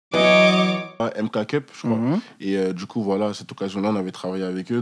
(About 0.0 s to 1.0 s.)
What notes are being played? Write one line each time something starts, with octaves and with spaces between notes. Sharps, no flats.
E3 F#3 B3 C#5 D#5 D6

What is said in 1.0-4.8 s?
MK Cup, je crois. Mhm. Et euh, du coup, voilà, à cette occasion-là, on avait travaillé avec eux.